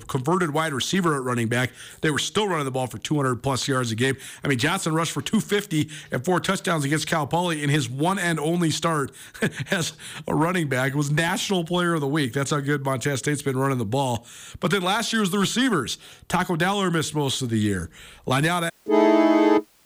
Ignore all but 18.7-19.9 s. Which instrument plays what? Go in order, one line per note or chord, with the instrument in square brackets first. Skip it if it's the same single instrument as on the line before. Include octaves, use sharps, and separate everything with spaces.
[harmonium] A3 D#4 E4 G#4 A4